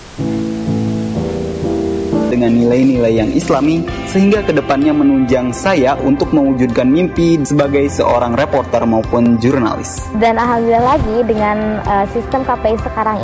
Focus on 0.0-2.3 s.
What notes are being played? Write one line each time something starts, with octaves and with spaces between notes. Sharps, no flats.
A1 A2 E3 A3 E4
A1 A2 E3 A3 E4
E2 E3 G3 A#3 E4
E2 E3 G3 A#3 E4
E3 A3 D4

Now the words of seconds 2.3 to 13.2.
dengan nilai-nilai yang islami sehingga ke depannya menunjang saya untuk mewujudkan mimpi sebagai seorang reporter maupun jurnalis. Dan alhamdulillah lagi dengan uh, sistem KPI sekarang